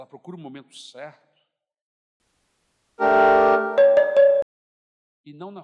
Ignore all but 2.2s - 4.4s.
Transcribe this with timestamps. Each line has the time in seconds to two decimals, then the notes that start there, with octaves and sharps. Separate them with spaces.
3.00 A3 D4 G4 A#4
3.78 C#5
3.97 D5
4.17 C#5